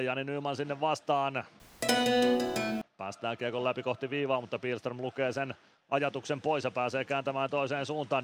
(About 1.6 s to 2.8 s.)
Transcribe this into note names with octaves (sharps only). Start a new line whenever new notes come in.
E5
B3 F#5
B3
F#2
E4
A3